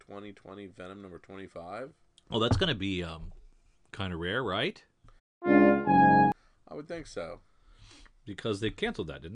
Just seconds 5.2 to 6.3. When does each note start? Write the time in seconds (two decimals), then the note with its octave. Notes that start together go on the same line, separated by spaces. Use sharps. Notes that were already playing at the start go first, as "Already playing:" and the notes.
5.45 C#2 D4 F4
5.86 F#1 G#2 G#5